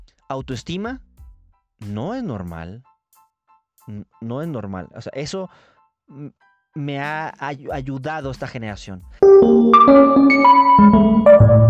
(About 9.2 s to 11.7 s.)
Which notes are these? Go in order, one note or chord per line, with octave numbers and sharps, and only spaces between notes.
G4
A#3
D6
C#4
C#4
C#7
B5
G#3
A3
D5
A2